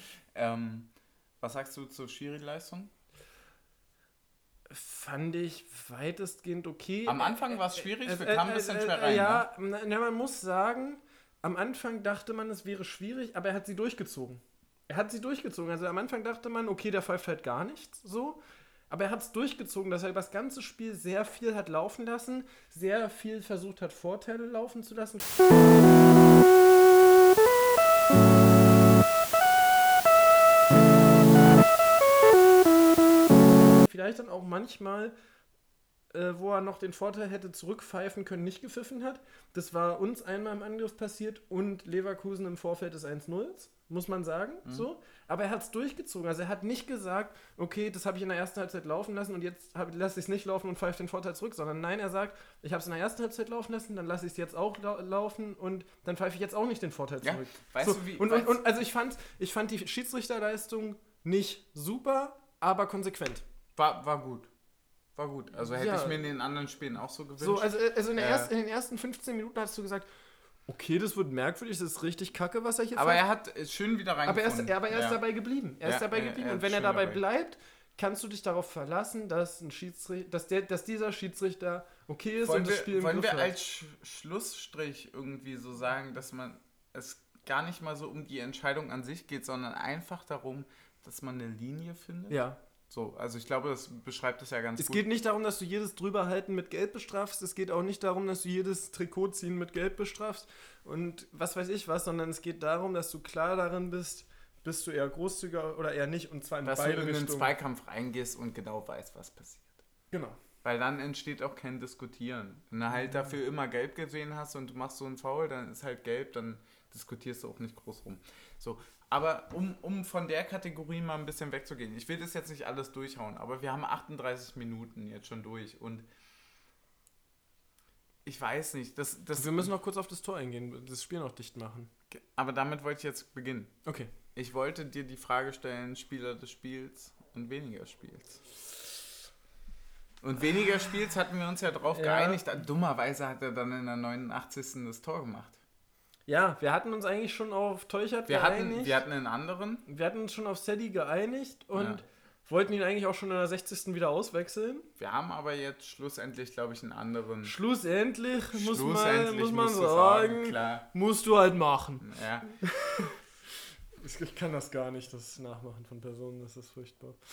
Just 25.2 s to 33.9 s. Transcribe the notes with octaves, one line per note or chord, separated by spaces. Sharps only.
F#4
E3 B3 A4
F#4
F#4
A4
B4
E5
A2 F#3 C#4
E5
F#5
E5
C#3 E3 A3
F#5
E5
E5
C#5
A4
F#4
E4
E4
C#3 F#3 A3 C#4